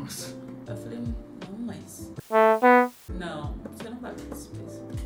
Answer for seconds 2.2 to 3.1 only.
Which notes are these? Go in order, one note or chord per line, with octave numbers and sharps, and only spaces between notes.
A3
B3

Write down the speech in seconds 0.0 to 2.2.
Nossa. Eu falei, não, mas.